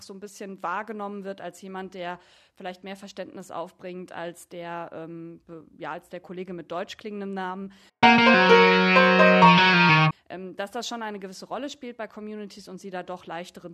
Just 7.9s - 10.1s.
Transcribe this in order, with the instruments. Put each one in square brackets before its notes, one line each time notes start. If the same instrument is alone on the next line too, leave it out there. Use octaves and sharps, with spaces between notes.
[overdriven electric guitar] A#3 [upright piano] F#5 A#5
[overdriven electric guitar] A#3
[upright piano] C5
[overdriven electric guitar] F#3
[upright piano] A#4
C5
C5 D#5
[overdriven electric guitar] F3 [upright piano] A#5 C#6
[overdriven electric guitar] F#3
F3
D#3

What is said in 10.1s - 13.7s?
ähm, dass das schon eine gewisse Rolle spielt bei Communities und sie da doch leichteren